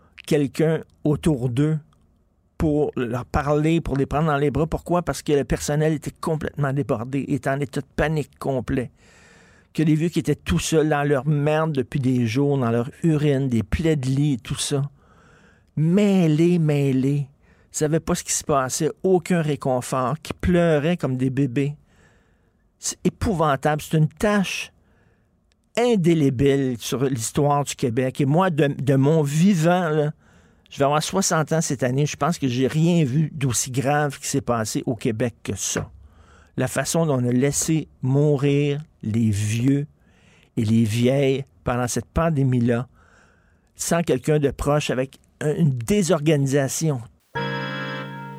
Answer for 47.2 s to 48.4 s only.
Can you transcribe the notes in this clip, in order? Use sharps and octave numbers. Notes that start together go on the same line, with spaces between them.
C#3 G3 C4 D4 E4 A#4 G#6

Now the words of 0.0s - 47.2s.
quelqu'un autour d'eux pour leur parler, pour les prendre dans les bras. Pourquoi? Parce que le personnel était complètement débordé, était en état de panique complet. Que les vieux qui étaient tout seuls dans leur merde depuis des jours, dans leur urine, des plaies de lit, tout ça. Mêlés, mêlés. Ils savaient pas ce qui se passait, aucun réconfort, qui pleuraient comme des bébés. C'est épouvantable. C'est une tâche indélébile sur l'histoire du Québec. Et moi, de, mon vivant, je vais avoir 60 ans cette année, je pense que j'ai rien vu d'aussi grave qui s'est passé au Québec que ça. La façon dont on a laissé mourir les vieux et les vieilles pendant cette pandémie-là, sans quelqu'un de proche, avec une désorganisation